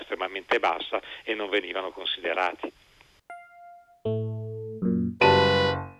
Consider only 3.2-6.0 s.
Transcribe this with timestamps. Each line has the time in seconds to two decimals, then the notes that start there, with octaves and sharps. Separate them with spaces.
3.30 F5
4.05 A2 A3
4.82 F#2 A#2
5.21 F#1 F#3 G3 B4 A5 D#7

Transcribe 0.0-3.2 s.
estremamente bassa e non venivano considerati.